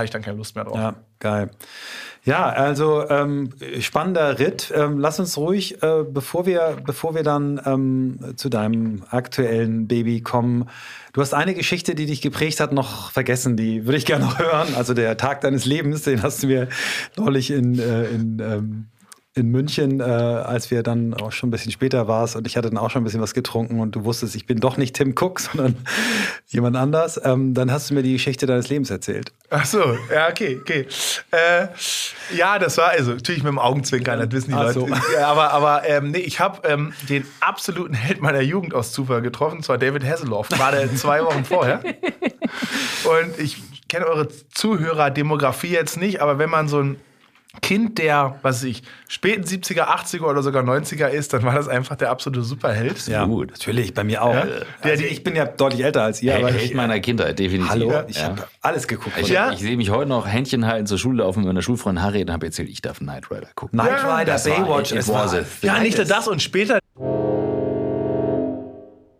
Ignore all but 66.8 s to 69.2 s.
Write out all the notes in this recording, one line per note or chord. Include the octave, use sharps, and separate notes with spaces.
F2 G#2 C3